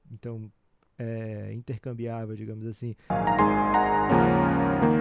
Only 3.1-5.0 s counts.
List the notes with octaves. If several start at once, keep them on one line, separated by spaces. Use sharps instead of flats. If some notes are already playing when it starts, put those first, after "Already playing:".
Already playing: A#1 G#2 D#3 F#3 F5 G#5
A#5
G#1 G#2 D#3 G#3 G#5 C6
F#5 A#5
D#2 C#3 F3 A#3 C#4
D#3 A#3